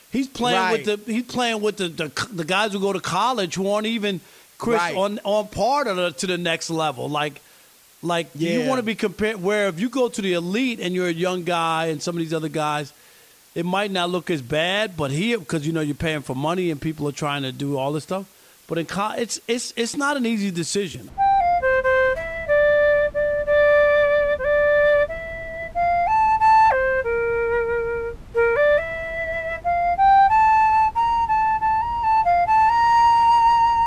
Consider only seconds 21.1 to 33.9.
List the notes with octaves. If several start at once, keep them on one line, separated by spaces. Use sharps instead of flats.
G5
F5
C5
C5
E5
D5
D5
D5
C5
D5
E5
F5
A5
A5
C5
A#4
A#4
D5
E5
F5
G5
A5
A#5
A5
A5
A#5
A5
F5
A5
A#5